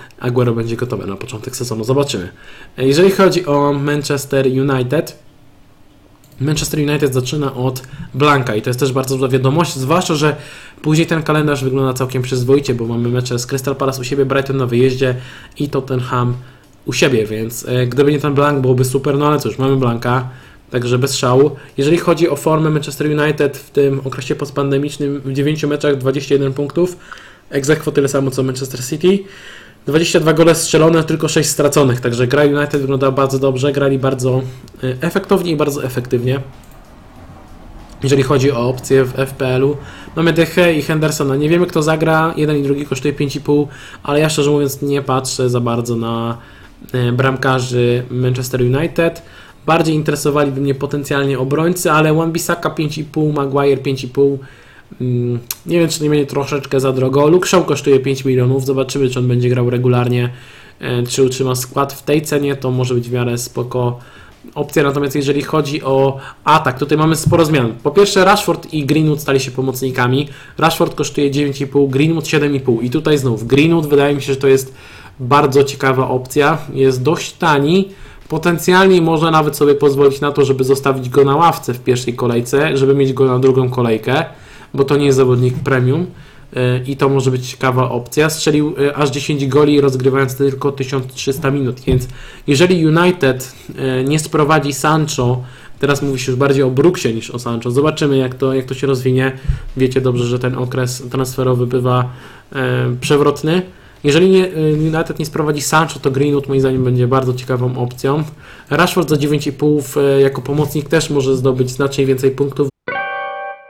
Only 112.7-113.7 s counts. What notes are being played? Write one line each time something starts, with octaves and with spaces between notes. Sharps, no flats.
B4 C#5 D5 G5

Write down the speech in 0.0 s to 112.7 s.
Aguero będzie gotowy na początek sezonu. Zobaczymy. Jeżeli chodzi o Manchester United, Manchester United zaczyna od Blanka i to jest też bardzo dobra wiadomość, zwłaszcza, że później ten kalendarz wygląda całkiem przyzwoicie, bo mamy mecze z Crystal Palace u siebie, Brighton na wyjeździe i Tottenham u siebie, więc e, gdyby nie ten Blank byłoby super, no ale cóż, mamy Blanka, także bez szału. Jeżeli chodzi o formę Manchester United w tym okresie postpandemicznym, w 9 meczach 21 punktów, egzekwo tyle samo co Manchester City. 22 gole strzelone, tylko 6 straconych, także gra United wygląda bardzo dobrze, grali bardzo e, efektownie i bardzo efektywnie. Jeżeli chodzi o opcje w FPL-u, mamy Deche i Hendersona. Nie wiemy, kto zagra. Jeden i drugi kosztuje 5,5, ale ja szczerze mówiąc nie patrzę za bardzo na bramkarzy Manchester United. Bardziej interesowaliby mnie potencjalnie obrońcy, ale Wan-Bissaka 5,5, Maguire 5,5 Mm, nie wiem, czy nie będzie troszeczkę za drogo. Luke Shaw kosztuje 5 milionów. Zobaczymy, czy on będzie grał regularnie, e, czy utrzyma skład w tej cenie. To może być w miarę spoko opcja. Natomiast jeżeli chodzi o atak, tutaj mamy sporo zmian. Po pierwsze, Rashford i Greenwood stali się pomocnikami. Rashford kosztuje 9,5, Greenwood 7,5. I tutaj znów Greenwood wydaje mi się, że to jest bardzo ciekawa opcja. Jest dość tani. Potencjalnie można nawet sobie pozwolić na to, żeby zostawić go na ławce w pierwszej kolejce, żeby mieć go na drugą kolejkę bo to nie jest zawodnik premium. i to może być ciekawa opcja. Strzelił aż 10 goli, rozgrywając tylko 1300 minut, więc jeżeli United nie sprowadzi Sancho, teraz mówi się już bardziej o Brooksie niż o Sancho, zobaczymy jak to, jak to się rozwinie. Wiecie dobrze, że ten okres transferowy bywa przewrotny. Jeżeli nie, y, United nie sprowadzi Sancho, to Greenwood moim zdaniem będzie bardzo ciekawą opcją. Rashford za 9,5 y, jako pomocnik też może zdobyć znacznie więcej punktów.